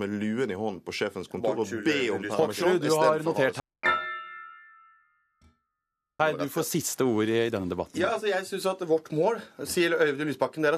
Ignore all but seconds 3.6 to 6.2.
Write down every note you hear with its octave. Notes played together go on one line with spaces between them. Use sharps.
E6 F6 A6 C7 D7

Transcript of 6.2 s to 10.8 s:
her, du får siste ord i denne debatten. Ja, altså jeg synes at Vårt mål sier Øyvind Lysbakken, det er